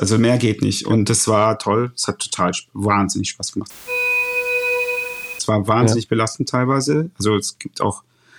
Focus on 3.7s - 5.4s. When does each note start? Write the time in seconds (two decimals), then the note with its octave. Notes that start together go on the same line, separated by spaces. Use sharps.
3.87 B4 D#7